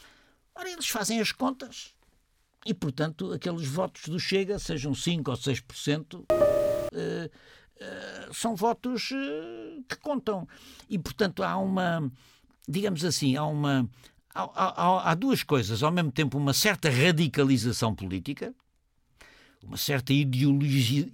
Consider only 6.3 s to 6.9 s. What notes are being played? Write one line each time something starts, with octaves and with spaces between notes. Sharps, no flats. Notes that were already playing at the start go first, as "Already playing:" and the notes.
Already playing: D#5
D5